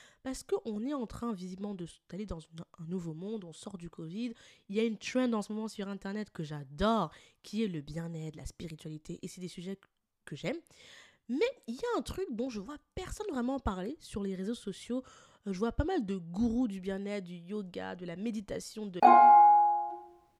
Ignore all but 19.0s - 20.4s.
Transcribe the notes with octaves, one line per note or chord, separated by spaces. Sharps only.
F4 F#5 G#5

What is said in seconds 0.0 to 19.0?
parce qu'on est en train visiblement d'aller dans un nouveau monde, on sort du Covid. Il y a une trend en ce moment sur Internet que j'adore, qui est le bien-être, la spiritualité, et c'est des sujets que j'aime. Mais il y a un truc dont je vois personne vraiment parler sur les réseaux sociaux. Euh, je vois pas mal de gourous du bien-être, du yoga, de la méditation, de